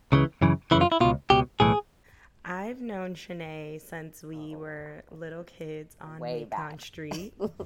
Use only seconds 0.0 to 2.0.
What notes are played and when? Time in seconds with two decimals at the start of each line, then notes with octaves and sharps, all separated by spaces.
0.12 C#2 C#3 E3
0.42 F#2 C#3 E3
0.71 F#2 C#3 E3 E4
0.81 F4
0.92 E4
1.01 C#2 B2 F4
1.30 C#2 B2 G4
1.60 B1 A2 E3 G#4